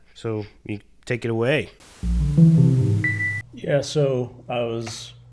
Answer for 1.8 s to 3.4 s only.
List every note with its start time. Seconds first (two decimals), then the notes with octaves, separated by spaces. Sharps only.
2.03 A#1
2.20 D3
2.38 E3
2.58 C3
2.81 G#2
3.04 B6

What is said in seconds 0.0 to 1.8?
So, you take it away.